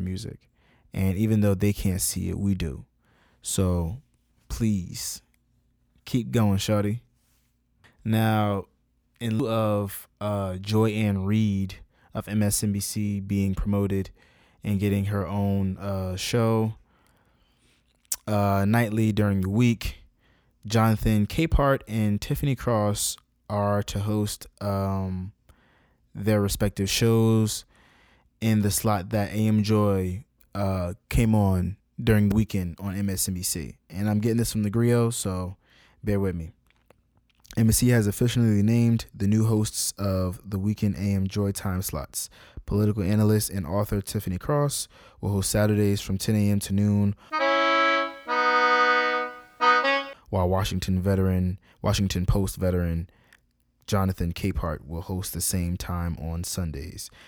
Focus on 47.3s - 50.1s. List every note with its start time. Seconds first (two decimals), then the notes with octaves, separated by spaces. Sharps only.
47.32 D#4
47.40 C#4 E4
48.28 B3 D#4
49.61 B3 D#4
49.84 C#4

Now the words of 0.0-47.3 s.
music. And even though they can't see it, we do. So please keep going, Shawty. Now, in lieu of uh, Joy-Ann Reid of MSNBC being promoted and getting her own uh, show uh, nightly during the week, Jonathan Capehart and Tiffany Cross are to host um, their respective shows in the slot that AM Joy uh, came on during the weekend on MSNBC. And I'm getting this from the Grio, so bear with me. MSC has officially named the new hosts of the weekend AM Joy time slots. Political analyst and author Tiffany Cross will host Saturdays from 10 a.m. to noon,